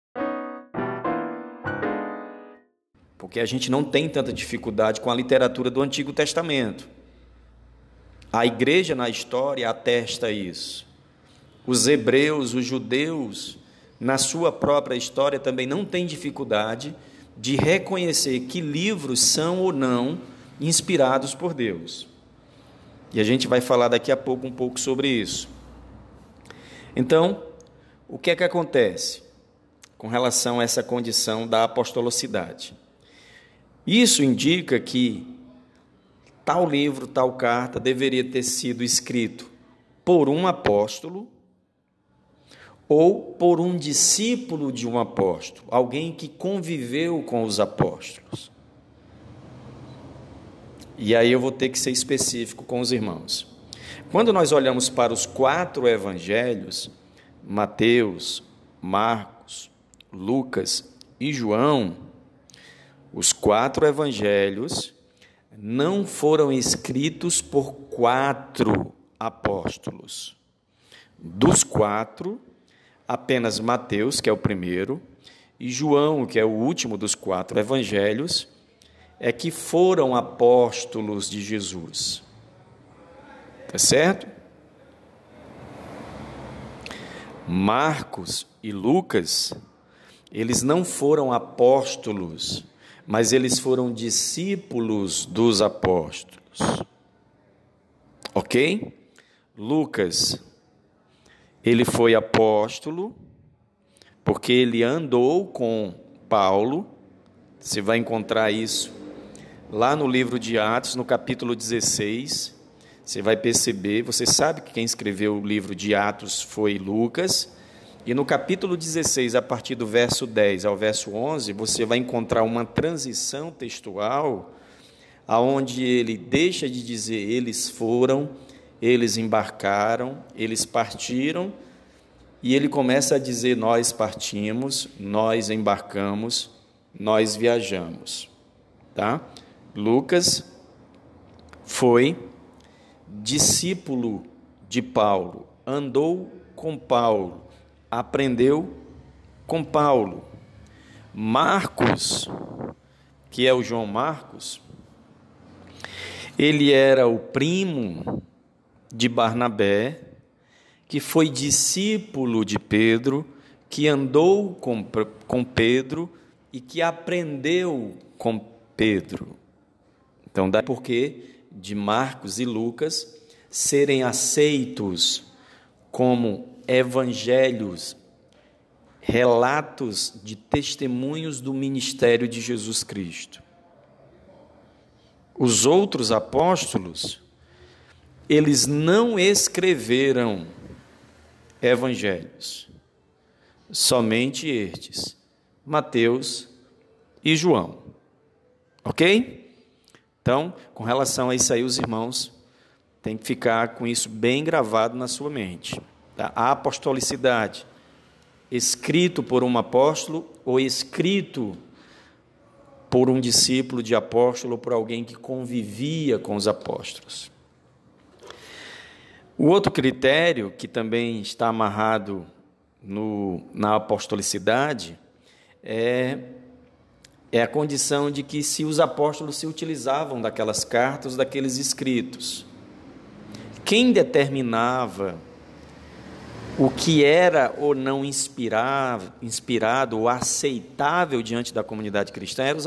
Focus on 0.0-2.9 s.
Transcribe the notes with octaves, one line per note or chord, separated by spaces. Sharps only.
B3 C#4 D#4
A1 B2 G3
E3 A#3 B3 D4 F4 C5
C#2 G#2 F#6
G#3 B3 D4 D#4 F4 A4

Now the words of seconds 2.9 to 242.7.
porque a gente não tem tanta dificuldade com a literatura do Antigo Testamento. A igreja na história atesta isso. Os hebreus, os judeus, na sua própria história também não têm dificuldade de reconhecer que livros são ou não inspirados por Deus. E a gente vai falar daqui a pouco um pouco sobre isso. Então, o que é que acontece com relação a essa condição da apostolicidade? Isso indica que tal livro, tal carta deveria ter sido escrito por um apóstolo ou por um discípulo de um apóstolo, alguém que conviveu com os apóstolos. E aí eu vou ter que ser específico com os irmãos. Quando nós olhamos para os quatro evangelhos, Mateus, Marcos, Lucas e João, os quatro evangelhos não foram escritos por quatro apóstolos. Dos quatro, apenas Mateus, que é o primeiro, e João, que é o último dos quatro evangelhos, é que foram apóstolos de Jesus. Tá certo? Marcos e Lucas, eles não foram apóstolos, mas eles foram discípulos dos apóstolos. Ok? Lucas ele foi apóstolo, porque ele andou com Paulo. Você vai encontrar isso lá no livro de Atos, no capítulo 16. Você vai perceber, você sabe que quem escreveu o livro de Atos foi Lucas. E no capítulo 16, a partir do verso 10 ao verso 11, você vai encontrar uma transição textual aonde ele deixa de dizer eles foram eles embarcaram, eles partiram, e ele começa a dizer: Nós partimos, nós embarcamos, nós viajamos. Tá? Lucas foi discípulo de Paulo, andou com Paulo, aprendeu com Paulo. Marcos, que é o João Marcos, ele era o primo de Barnabé, que foi discípulo de Pedro, que andou com, com Pedro e que aprendeu com Pedro. Então, daí porque de Marcos e Lucas serem aceitos como evangelhos, relatos de testemunhos do ministério de Jesus Cristo. Os outros apóstolos eles não escreveram evangelhos, somente estes, Mateus e João. Ok? Então, com relação a isso aí, os irmãos têm que ficar com isso bem gravado na sua mente. A apostolicidade, escrito por um apóstolo ou escrito por um discípulo de apóstolo, por alguém que convivia com os apóstolos. O outro critério, que também está amarrado no, na apostolicidade, é, é a condição de que se os apóstolos se utilizavam daquelas cartas, daqueles escritos. Quem determinava o que era ou não inspirado, inspirado ou aceitável diante da comunidade cristã eram os